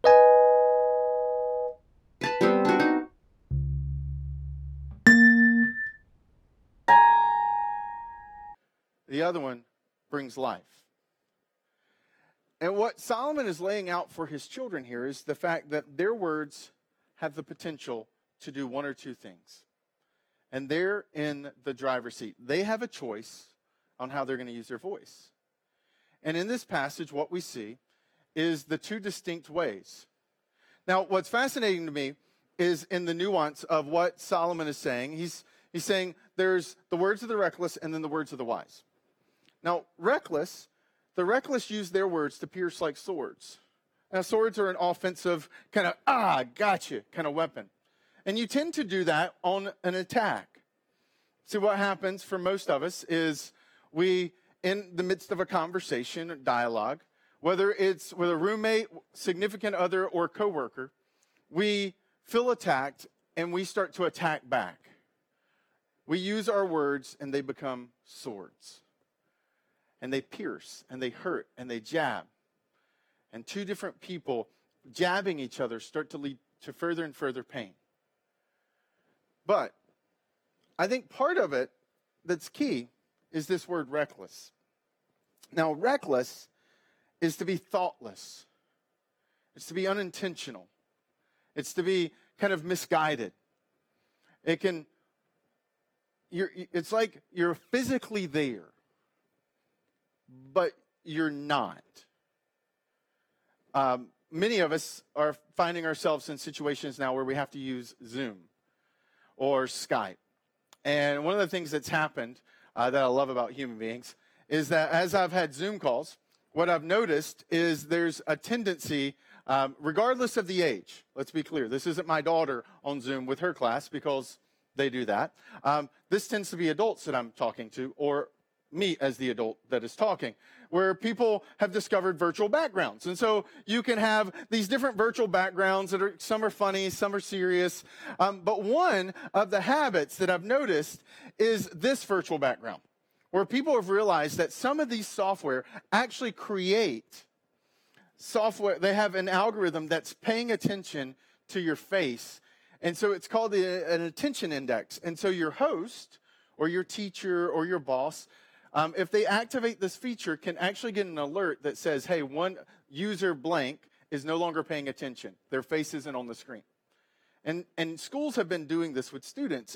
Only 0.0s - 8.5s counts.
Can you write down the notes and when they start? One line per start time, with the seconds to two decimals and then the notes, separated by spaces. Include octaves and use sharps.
0.04 B4 D#5 G#5
2.21 B4 A5 B5
2.41 G3 B3 C4
2.65 D4 F#4
2.80 D#4
3.51 C#2
5.07 A#3 A6
6.88 G#5 A#5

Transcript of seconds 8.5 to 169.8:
the other one brings life. And what Solomon is laying out for his children here is the fact that their words have the potential to do one or two things. And they're in the driver's seat. They have a choice on how they're going to use their voice. And in this passage, what we see is the two distinct ways. Now, what's fascinating to me is in the nuance of what Solomon is saying. He's, he's saying there's the words of the reckless and then the words of the wise. Now, reckless, the reckless use their words to pierce like swords. Now, swords are an offensive kind of, ah, gotcha kind of weapon. And you tend to do that on an attack. See, what happens for most of us is we, in the midst of a conversation, or dialogue, whether it's with a roommate, significant other, or coworker, we feel attacked and we start to attack back. We use our words and they become swords. And they pierce and they hurt and they jab. And two different people jabbing each other start to lead to further and further pain. But I think part of it that's key is this word reckless. Now, reckless is to be thoughtless, it's to be unintentional, it's to be kind of misguided. It can, you're, it's like you're physically there, but you're not. Um, many of us are finding ourselves in situations now where we have to use Zoom or Skype. And one of the things that's happened uh, that I love about human beings is that as I've had Zoom calls, what I've noticed is there's a tendency, um, regardless of the age, let's be clear, this isn't my daughter on Zoom with her class because they do that. Um, this tends to be adults that I'm talking to or me as the adult that is talking, where people have discovered virtual backgrounds. And so you can have these different virtual backgrounds that are, some are funny, some are serious. Um, but one of the habits that I've noticed is this virtual background where people have realized that some of these software actually create software. They have an algorithm that's paying attention to your face. And so it's called an attention index. And so your host or your teacher or your boss, um, if they activate this feature, can actually get an alert that says, hey, one user blank is no longer paying attention. Their face isn't on the screen. And, and schools have been doing this with students.